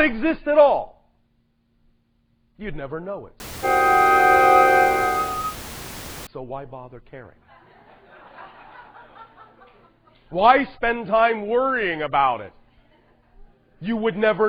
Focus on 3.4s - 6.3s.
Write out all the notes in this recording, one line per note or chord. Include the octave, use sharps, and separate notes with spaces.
C2 F#4 C5 F#5 G5 D#6